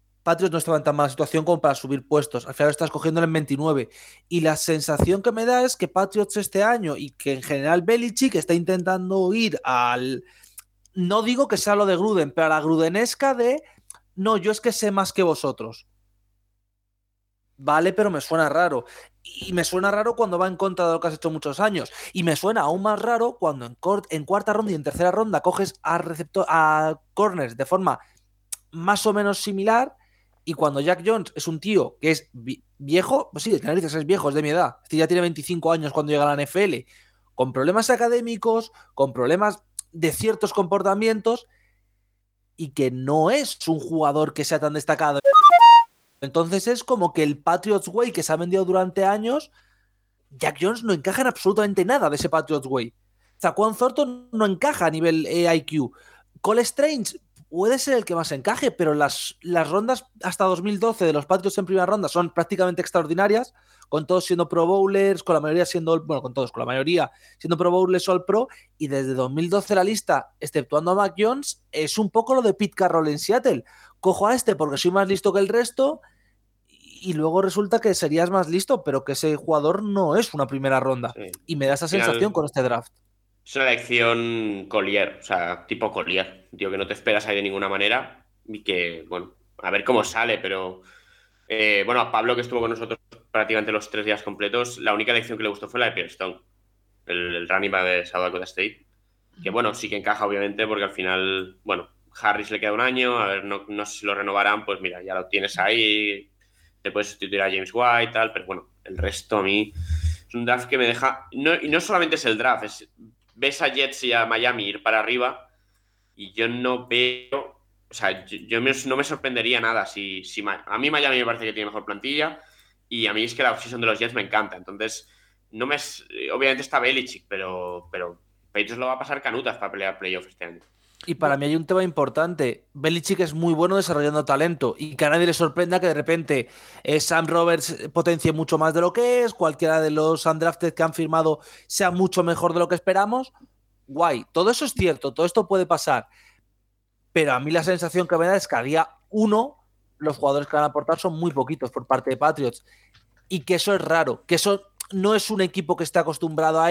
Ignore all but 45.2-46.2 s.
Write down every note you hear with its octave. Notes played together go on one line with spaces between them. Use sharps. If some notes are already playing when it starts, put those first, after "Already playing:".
C#5
D#6
D6
F5
A#5